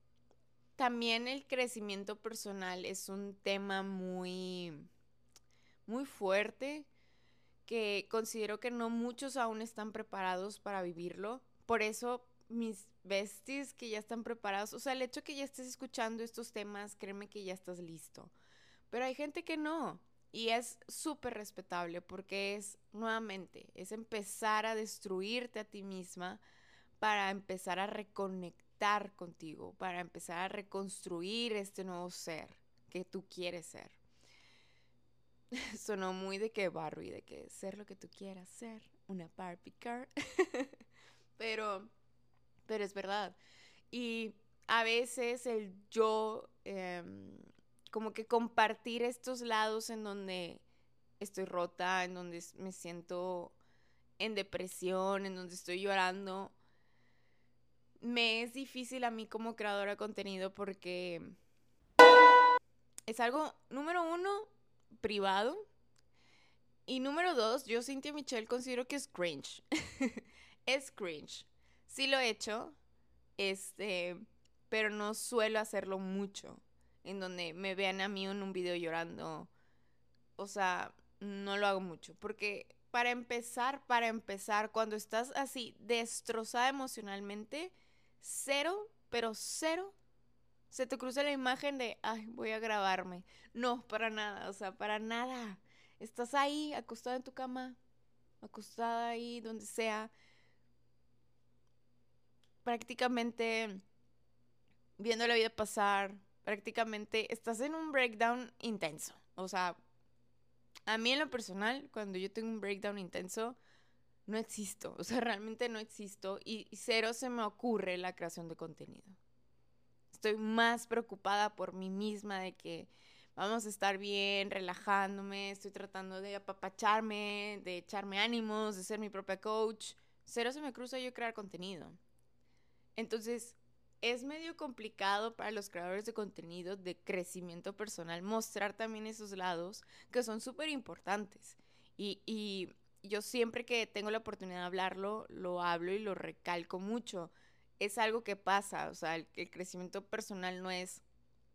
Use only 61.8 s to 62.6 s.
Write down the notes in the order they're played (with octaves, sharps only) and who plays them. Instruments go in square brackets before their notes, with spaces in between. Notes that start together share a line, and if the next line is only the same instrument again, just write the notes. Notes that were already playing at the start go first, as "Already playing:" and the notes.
[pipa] B4